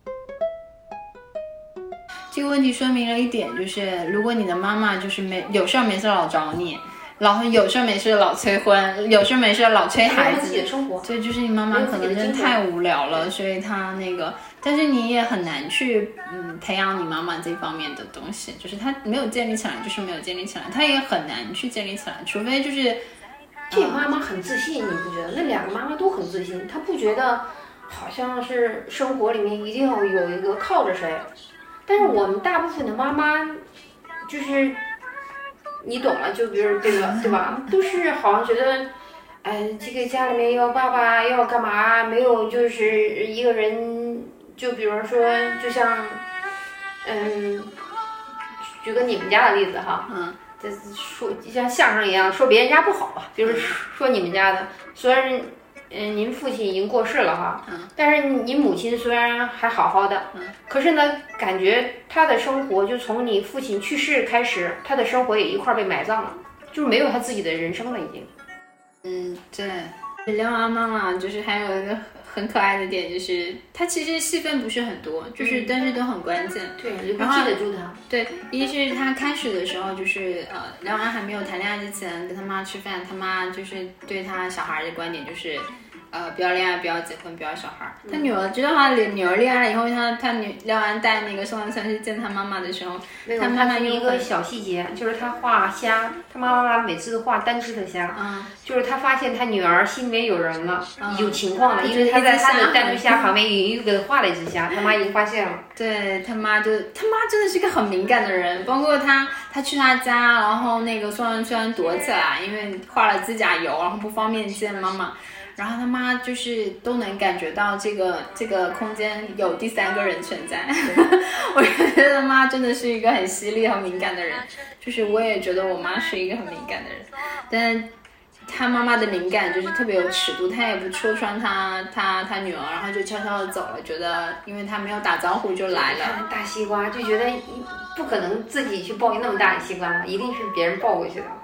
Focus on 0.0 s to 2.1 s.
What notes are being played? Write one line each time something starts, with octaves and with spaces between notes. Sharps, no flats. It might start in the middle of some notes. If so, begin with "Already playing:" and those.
C5
C#5
E5
G#5
B4
D#5
F#4
F5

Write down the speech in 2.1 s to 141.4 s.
这个问题说明了一点，就是如果你的妈妈就是没有事没事老找你，然后有事没事老催婚，有事没事老催孩子，所以就是你妈妈可能真的太无聊了，所以她那个，但是你也很难去嗯培养你妈妈这方面的东西，就是她没有建立起来，就是没有建立起来，她也很难去建立起来，除非就是。这妈妈很自信，你不觉得？那两个妈妈都很自信，她不觉得好像是生活里面一定要有一个靠着谁。但是我们大部分的妈妈，就是你懂了，就比如这个，对吧？都是好像觉得，哎，这个家里面要爸爸要干嘛？没有，就是一个人，就比如说，就像，嗯，举个你们家的例子哈，嗯，这说就像相声一样，说别人家不好吧，就是说你们家的，虽然。嗯，您父亲已经过世了哈，嗯，但是您母亲虽然还好好的，嗯，可是呢，感觉她的生活就从你父亲去世开始，她的生活也一块被埋葬了，就是没有她自己的人生了已经。嗯，对。梁娃妈妈就是还有一个很可爱的点，就是他其实戏份不是很多，就是但是都很关键。对，然后记得住他。对，一是他开始的时候就是呃，梁安还没有谈恋爱之前跟他妈吃饭，他妈就是对他小孩的观点就是。呃，不要恋爱，不要结婚，不要小孩。他女儿知道他女儿恋爱了以后，他他女廖安带那个宋万川去见他妈妈的时候，他妈妈有一个小细节，就是他画虾，他妈妈每次都画单只的虾，嗯，就是他发现他女儿心里面有人了，有情况了，因为他在他的单只虾旁边隐约给他画了一只虾，他妈 已经发现了。对他妈就他妈真的是个很敏感的人，包括他他去他家，然后那个宋万川躲起来，因为画了指甲油，然后不方便见妈妈。然后他妈就是都能感觉到这个这个空间有第三个人存在，我觉得他妈真的是一个很犀利、很敏感的人。就是我也觉得我妈是一个很敏感的人，但他妈妈的敏感就是特别有尺度，他也不戳穿他他他女儿，然后就悄悄的走了。觉得因为他没有打招呼就来了，大西瓜就觉得不可能自己去抱一那么大的西瓜嘛，一定是别人抱过去的。